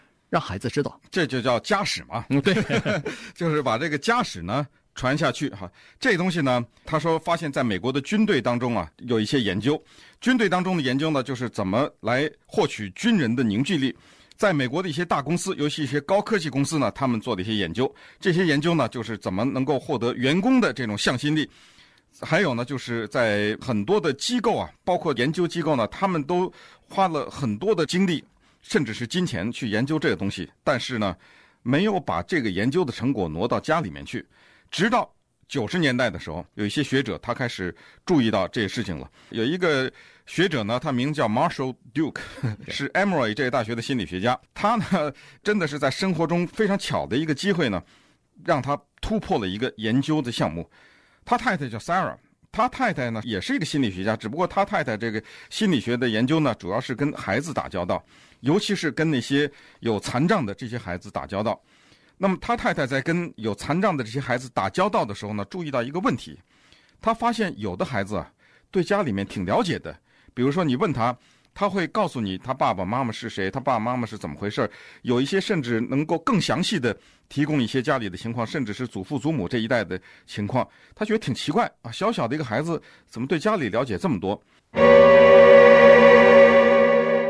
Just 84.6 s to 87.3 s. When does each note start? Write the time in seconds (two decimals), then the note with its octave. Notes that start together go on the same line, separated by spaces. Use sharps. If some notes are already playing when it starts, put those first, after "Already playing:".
84.76 E2 A#3 G4 B4 C#5 D5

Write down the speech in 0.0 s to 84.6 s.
让孩子知道，这就叫家史嘛。嗯，对，就是把这个家史呢传下去哈。这东西呢，他说发现在美国的军队当中啊，有一些研究。军队当中的研究呢，就是怎么来获取军人的凝聚力。在美国的一些大公司，尤其一些高科技公司呢，他们做的一些研究。这些研究呢，就是怎么能够获得员工的这种向心力。还有呢，就是在很多的机构啊，包括研究机构呢，他们都花了很多的精力，甚至是金钱去研究这个东西，但是呢，没有把这个研究的成果挪到家里面去。直到九十年代的时候，有一些学者他开始注意到这些事情了。有一个 学者呢，他名叫 Marshall Duke，是 Emory 这个大学的心理学家。他呢，真的是在生活中非常巧的一个机会呢，让他突破了一个研究的项目。他太太叫 Sarah，他太太呢也是一个心理学家，只不过他太太这个心理学的研究呢，主要是跟孩子打交道，尤其是跟那些有残障的这些孩子打交道。那么他太太在跟有残障的这些孩子打交道的时候呢，注意到一个问题，他发现有的孩子啊，对家里面挺了解的，比如说你问他。他会告诉你他爸爸妈妈是谁，他爸爸妈妈是怎么回事，有一些甚至能够更详细的提供一些家里的情况，甚至是祖父祖母这一代的情况。他觉得挺奇怪啊，小小的一个孩子怎么对家里了解这么多？